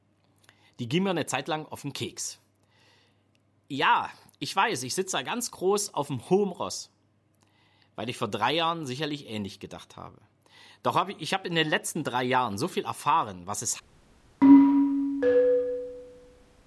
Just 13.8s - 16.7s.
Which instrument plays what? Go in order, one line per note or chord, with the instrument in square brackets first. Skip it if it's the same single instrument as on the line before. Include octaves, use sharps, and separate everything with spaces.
[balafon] C#4
B4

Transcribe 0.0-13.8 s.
die ging mir eine Zeit lang auf den Keks. Ja, ich weiß, ich sitze da ganz groß auf dem hohen Ross, weil ich vor drei Jahren sicherlich ähnlich gedacht habe. Doch hab ich, ich habe in den letzten drei Jahren so viel erfahren, was es